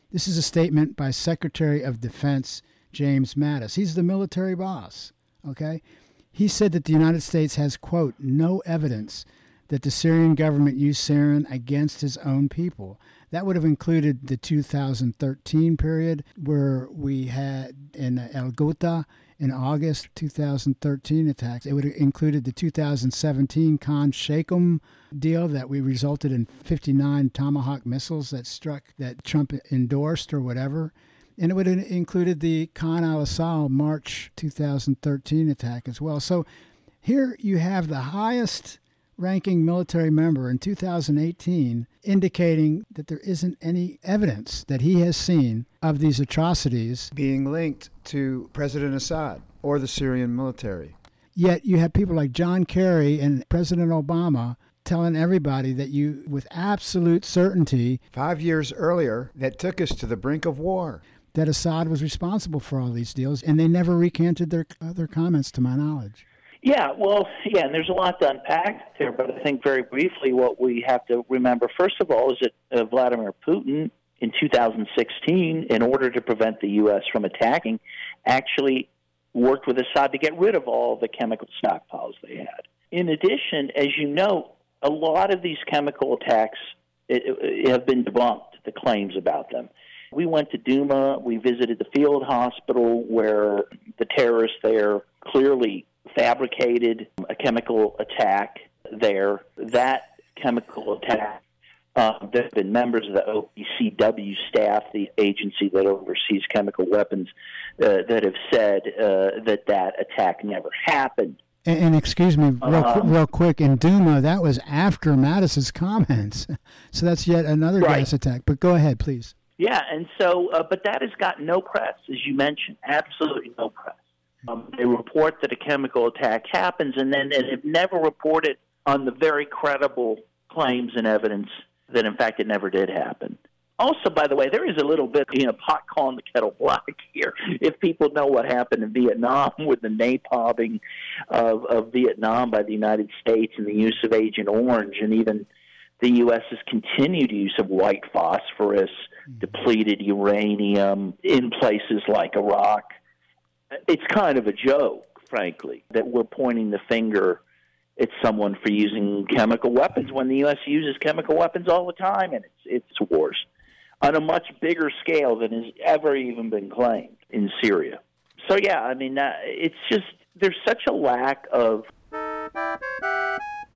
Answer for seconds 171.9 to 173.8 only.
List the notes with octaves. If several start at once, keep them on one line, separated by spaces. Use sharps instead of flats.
D#4 A4
E4 D5 G5
C5 C#5
G4 E5 F#5 F#6
G#5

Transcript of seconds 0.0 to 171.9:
this is a statement by Secretary of Defense James Mattis. He's the military boss, okay? He said that the United States has, quote, no evidence that the Syrian government used sarin against his own people. That would have included the 2013 period where we had in El Ghouta in August 2013 attacks. It would have included the 2017 Khan Shaykhun deal that we resulted in 59 Tomahawk missiles that struck that Trump endorsed or whatever. And it would have included the Khan al Assal March 2013 attack as well. So here you have the highest ranking military member in 2018 indicating that there isn't any evidence that he has seen of these atrocities being linked to President Assad or the Syrian military. Yet you have people like John Kerry and President Obama telling everybody that you, with absolute certainty, five years earlier, that took us to the brink of war, that Assad was responsible for all these deals, and they never recanted their their comments, to my knowledge. Yeah, well, yeah, and there's a lot to unpack there, but I think very briefly what we have to remember, first of all, is that uh, Vladimir Putin in 2016, in order to prevent the U.S. from attacking, actually worked with Assad to get rid of all the chemical stockpiles they had. In addition, as you know, a lot of these chemical attacks it, it have been debunked, the claims about them. We went to Duma, we visited the field hospital where the terrorists there clearly fabricated a chemical attack there. That chemical attack uh, there have been members of the OPCW staff, the agency that oversees chemical weapons, uh, that have said uh, that that attack never happened. And, and excuse me, real, um, real, quick, in Duma, that was after Mattis's comments, so that's yet another right. gas attack. But go ahead, please. Yeah, and so, uh, but that has got no press, as you mentioned, absolutely no press. Um, they report that a chemical attack happens, and then and have never reported on the very credible claims and evidence that in fact it never did happen. Also, by the way, there is a little bit, you know, pot calling the kettle black here. If people know what happened in Vietnam with the napalming of, of Vietnam by the United States and the use of Agent Orange, and even the U.S.'s continued use of white phosphorus, mm-hmm. depleted uranium in places like Iraq, it's kind of a joke, frankly, that we're pointing the finger at someone for using chemical weapons when the U.S. uses chemical weapons all the time in its, its wars on a much bigger scale than has ever even been claimed in Syria. So yeah, I mean, uh, it's just there's such a lack of